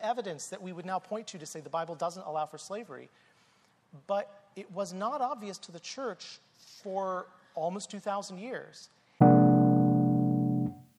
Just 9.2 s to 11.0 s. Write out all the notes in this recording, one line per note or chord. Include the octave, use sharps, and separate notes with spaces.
C3 F3 G#3 A#3 D4 F#5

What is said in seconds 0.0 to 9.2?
evidence that we would now point to to say the Bible doesn't allow for slavery. But it was not obvious to the church for almost 2,000 years.